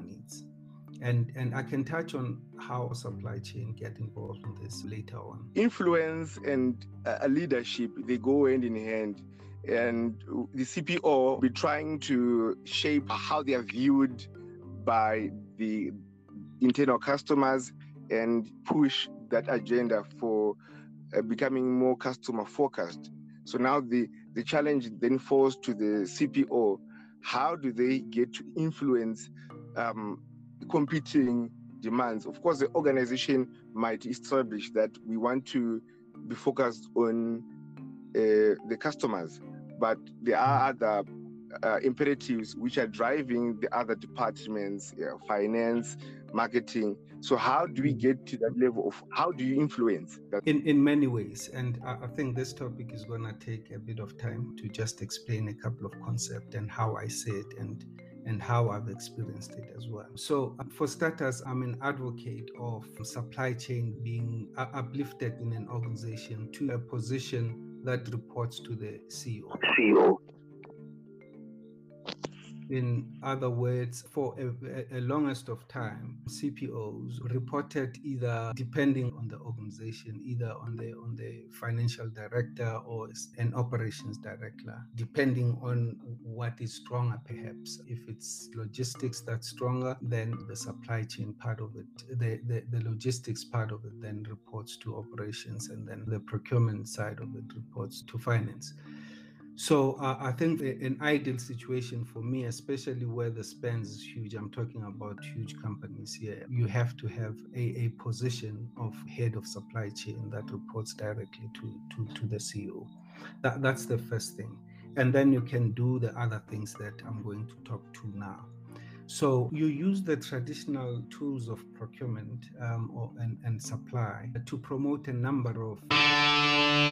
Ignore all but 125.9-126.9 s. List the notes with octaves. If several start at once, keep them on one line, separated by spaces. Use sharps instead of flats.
D3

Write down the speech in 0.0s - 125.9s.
needs. And, and I can touch on how supply chain get involved in this later on. Influence and uh, leadership, they go hand in hand. And the CPO be trying to shape how they are viewed by the internal customers and push that agenda for uh, becoming more customer focused. So now the, the challenge then falls to the CPO. How do they get to influence um, competing demands? Of course, the organization might establish that we want to be focused on uh, the customers, but there are other uh, imperatives which are driving the other departments, uh, finance, marketing. So how do we get to that level of how do you influence that? In in many ways, and I, I think this topic is going to take a bit of time to just explain a couple of concepts and how I see it and and how I've experienced it as well. So, for starters, I'm an advocate of supply chain being uplifted in an organization to a position that reports to the CEO. CEO. In other words, for a, a, longest of time, CPOs reported either, depending on the organization, either on the on the financial director or an operations director, depending on what is stronger, perhaps. If it's logistics that's stronger, then the supply chain part of it, the, the, the logistics part of it then reports to operations, and then the procurement side of it reports to finance. So uh, I think an ideal situation for me, especially where the spend is huge, I'm talking about huge companies here, you have to have a, a position of head of supply chain that reports directly to, to, to the CEO. That, that's the first thing. And then you can do the other things that I'm going to talk to now. So you use the traditional tools of procurement um, or, and, and supply to promote a number of